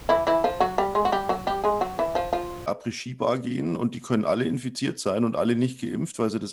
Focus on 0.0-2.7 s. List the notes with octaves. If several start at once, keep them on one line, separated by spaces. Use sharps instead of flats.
E3 E4
E3 E4
F3 F4
F#3 F#4
G3 G4
G#3 G#4
F#4
G3 G4
F#3 F#4
G3 G4
G#3 G#4
F#3 F#4
E3 E4
F3 F4
F3 F4